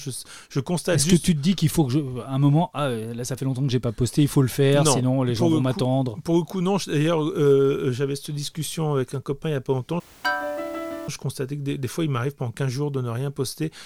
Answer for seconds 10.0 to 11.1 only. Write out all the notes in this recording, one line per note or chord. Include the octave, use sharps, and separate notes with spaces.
D4 D5 F#5 B5 E6 G6
D4 D5
E4 E5
E4 E5
D4 D5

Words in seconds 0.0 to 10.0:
Je, je constate. Est-ce que tu te dis qu'il faut que je, à un moment, ah, là ça fait longtemps que j'ai pas posté, il faut le faire, sinon les gens vont m'attendre. Pour le coup non. D'ailleurs euh, j'avais cette discussion avec un copain il y a pas longtemps.